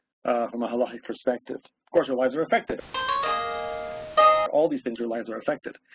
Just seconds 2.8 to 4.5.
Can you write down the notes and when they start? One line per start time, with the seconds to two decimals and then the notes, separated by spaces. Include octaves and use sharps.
2.94 C5
3.08 C#5
3.23 A#3 F4 G#4 D#5
4.17 C4 D#4 G#4 D#5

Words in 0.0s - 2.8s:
uh, from a halachic perspective. Of course, their lives are affected.